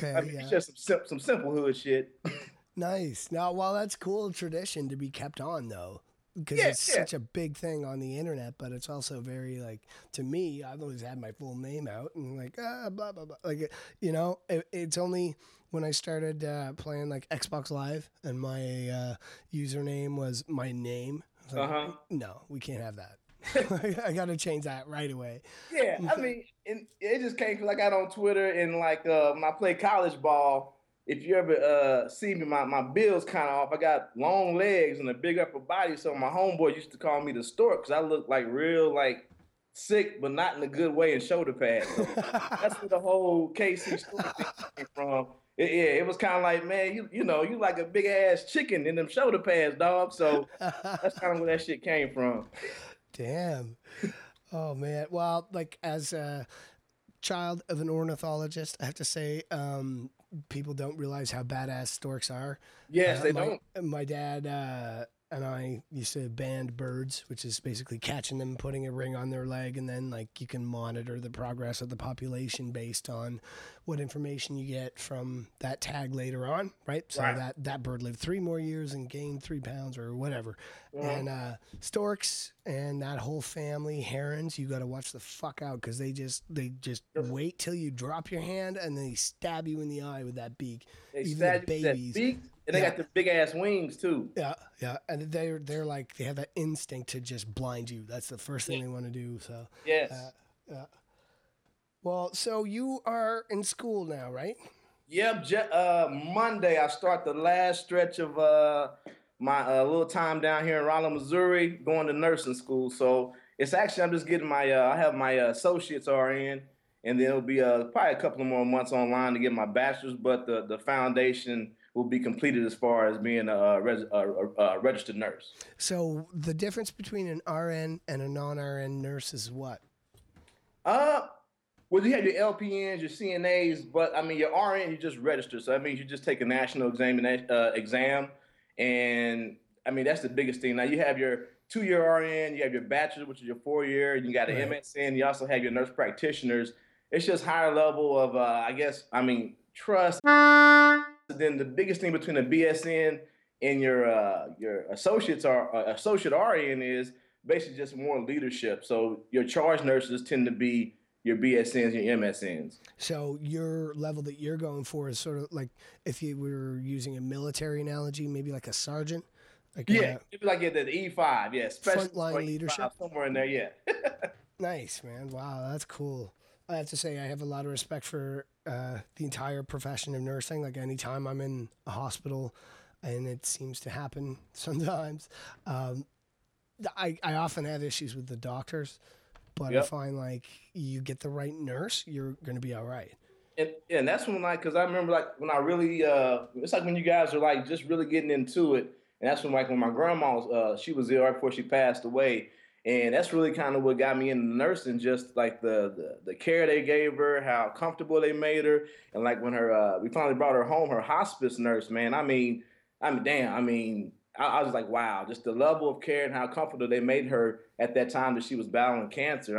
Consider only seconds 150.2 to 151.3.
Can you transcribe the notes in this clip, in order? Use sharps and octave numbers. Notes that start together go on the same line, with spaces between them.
D4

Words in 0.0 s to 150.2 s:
Okay, I mean, yeah. it's just some some simple hood shit. Nice. Now, while that's cool tradition to be kept on, though, because Yeah, it's yeah. such a big thing on the internet, but it's also very like to me. I've always had my full name out and like ah blah blah blah. Like you know, it, it's only when I started uh, playing like Xbox Live and my uh, username was my name. Like, Uh-huh. No, we can't have that. I got to change that right away. Yeah, I mean, and it just came 'cause I got on Twitter and like uh, when I play college ball. If you ever uh, see me, my, my bill's kind of off. I got long legs and a big upper body, so my homeboy used to call me the stork because I look like real like sick, but not in a good way and shoulder pads. So that's where the whole KC stork came from. It, yeah, it was kind of like, man, you you know, you like a big ass chicken in them shoulder pads, dog. So that's kind of where that shit came from. Damn. Oh man. Well, like as a child of an ornithologist, I have to say, um, people don't realize how badass storks are. Yes, Uh, they my, don't. My dad uh, and I used to band birds, which is basically catching them, putting a ring on their leg, and then like you can monitor the progress of the population based on what information you get from that tag later on, right? So Right. that that bird lived three more years and gained three pounds or whatever. And uh, storks and that whole family, herons, you got to watch the fuck out because they just they just wait till you drop your hand and they stab you in the eye with that beak. They Even stab the you with that babies. beak, and they got the big ass wings too. Yeah, yeah, and they're they're like they have that instinct to just blind you. That's the first thing they want to do. So, Yes. well, so you are in school now, right? Yep. Uh, Monday, I start the last stretch of uh, my uh, little time down here in Rolla, Missouri, going to nursing school. So it's actually I'm just getting my uh, I have my uh, associates RN, and then it'll be uh, probably a couple of more months online to get my bachelor's. But the the foundation will be completed as far as being a, res- a, a registered nurse. So the difference between an RN and a non-RN nurse is what? Uh, well, you have your LPNs, your CNAs, but I mean, your RN, you just register. So that means you just take a national examination uh, exam, and I mean that's the biggest thing. Now you have your two-year RN, you have your bachelor, which is your four-year, and you got an Right. MSN. You also have your nurse practitioners. It's just higher level of, uh, I guess, I mean, trust.